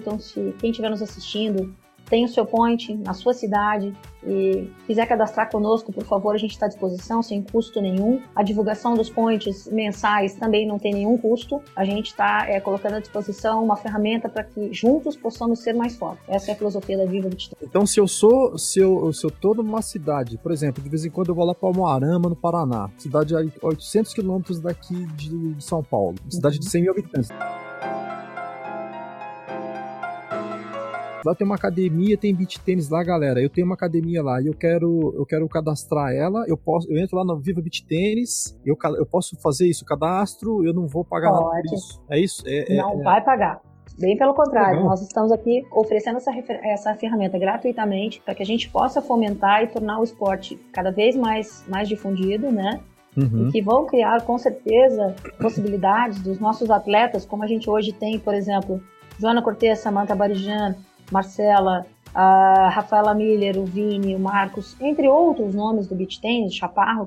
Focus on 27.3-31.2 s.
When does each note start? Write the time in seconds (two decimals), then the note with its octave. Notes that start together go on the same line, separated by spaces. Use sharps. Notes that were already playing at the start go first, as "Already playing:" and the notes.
Already playing: C3 F3 G#3 E4 C#5
27.40 F5
27.82 C3 F3 G#3 E4 G5
28.10 E5
28.37 F5
28.64 C3 F3 G#3 E4 G#5
28.93 A#5
29.21 G#5
29.47 C3 F3 G#3 E4 G5
29.75 G5
30.03 F5
30.31 A#2 G#3 E4 E5
30.51 E5
30.73 C#5
30.93 F5